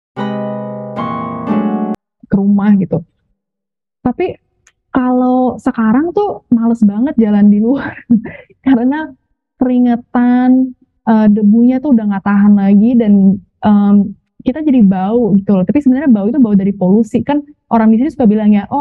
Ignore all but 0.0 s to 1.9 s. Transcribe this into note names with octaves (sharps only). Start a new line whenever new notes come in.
C3 G#3 B4 D#5 B5
F2 A#2 E3 C6 C#6
F#3 G#3 A3 D4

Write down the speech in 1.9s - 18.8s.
ke rumah gitu. Tapi kalau sekarang tuh males banget jalan di luar karena keringetan, uh, debunya tuh udah nggak tahan lagi dan um, kita jadi bau gitu loh. Tapi sebenarnya bau itu bau dari polusi kan orang di sini suka bilang ya, oh